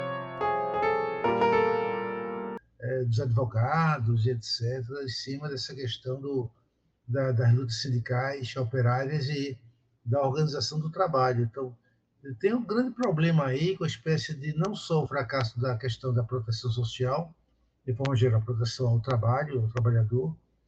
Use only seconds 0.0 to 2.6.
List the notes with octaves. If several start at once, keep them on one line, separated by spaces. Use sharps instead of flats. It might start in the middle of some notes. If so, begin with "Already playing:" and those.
Already playing: C3 F3 C#5
G#4
G#4
A4
A#2 G3 A#4
A#4
A4